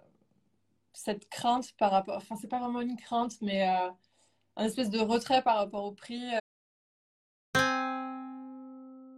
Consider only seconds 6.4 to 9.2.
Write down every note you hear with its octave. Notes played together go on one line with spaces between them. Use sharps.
C4 G#5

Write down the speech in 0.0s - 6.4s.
cette crainte par rapport. Enfin, c'est pas vraiment une crainte, mais un espèce de retrait par rapport au prix